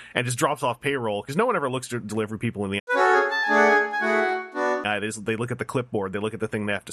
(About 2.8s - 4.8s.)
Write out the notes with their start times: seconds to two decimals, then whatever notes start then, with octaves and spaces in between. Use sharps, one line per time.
2.89 B4
2.95 C#4 F#4 A4 C#5
3.13 G#4 G#5
3.31 A5
3.43 G#5
3.49 A3 D4 G#4
3.56 F#5
3.67 G#4 G#5
3.92 G#5
4.01 A3 E4 F#4 G#4 F#5
4.54 B3 D4 F#4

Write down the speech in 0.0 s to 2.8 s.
and just drops off payroll because no one ever looks to delivery people in the